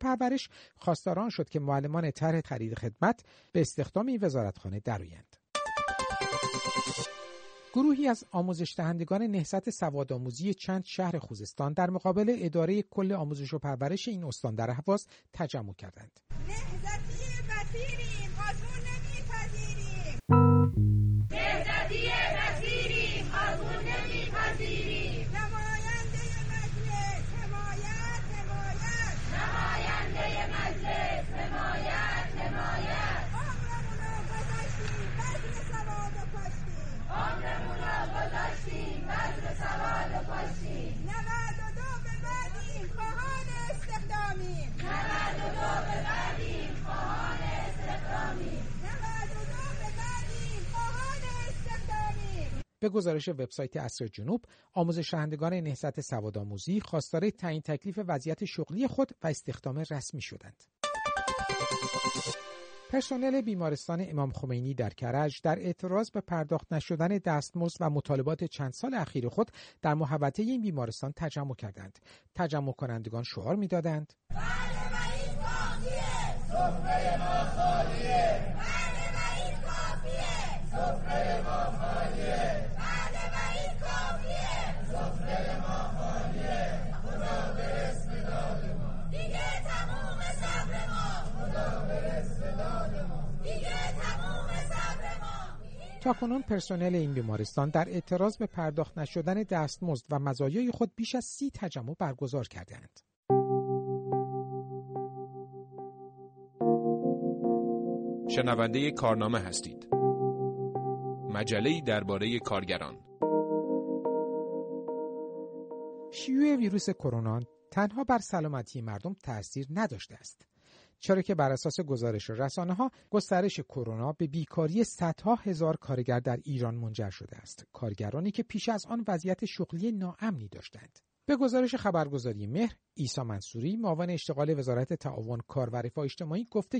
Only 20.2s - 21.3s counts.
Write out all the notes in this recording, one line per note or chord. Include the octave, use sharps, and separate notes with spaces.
G2 D3 B3 A#4 B5 E6
G#1 G#2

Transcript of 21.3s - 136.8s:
نهضتی بسیریم آزمون نمیپذیریم. نماینده مجلس حمایت حمایت. نماینده مجلس حمایت حمایت. عمرمونو گذاشتیم بذر سواد و کاشتیم عمرمونو گذاشتیم بذر سواد و کاشتیم 92 به بعدیم خواهان استخدامیم 92 به بعدیم خواهان استخدامیم 92 به بعدیم خواهان استخدامیم به گزارش وبسایت اصر جنوب آموزش دهندگان نهضت سوادآموزی خواستار تعیین تکلیف وضعیت شغلی خود و استخدام رسمی شدند. پرسنل بیمارستان امام خمینی در کرج در اعتراض به پرداخت نشدن دستمزد و مطالبات چند سال اخیر خود در محوطه این بیمارستان تجمع کردند. تجمع کنندگان شعار می‌دادند: بله سفره ما خالیه بله و این کافیه سفره ما خالیه بله و این کافیه سفره ما خالیه خدا برس به داد ما دیگه تموم صبر ما خدا برس به داد ما دیگه تموم صبر ما تا کنون پرسنل این بیمارستان در اعتراض به پرداخت نشدن دستمزد و مزایای خود بیش از سی تجمع برگزار کردند. شنونده کارنامه هستید. مجله درباره کارگران. شیوع ویروس کرونا تنها بر سلامتی مردم تاثیر نداشته است. چرا که بر اساس گزارش رسانه ها گسترش کرونا به بیکاری صدها هزار کارگر در ایران منجر شده است. کارگرانی که پیش از آن وضعیت شغلی ناامنی داشتند. به گزارش خبرگزاری مهر عیسی منصوری معاون اشتغال وزارت تعاون کار و رفاه اجتماعی گفته